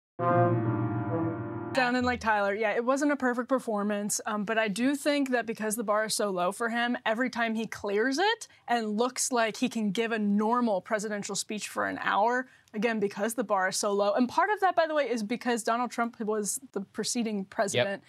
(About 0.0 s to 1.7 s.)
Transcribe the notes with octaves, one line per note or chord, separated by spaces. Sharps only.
B2 F3
A#2
A2
G#2
G2
E3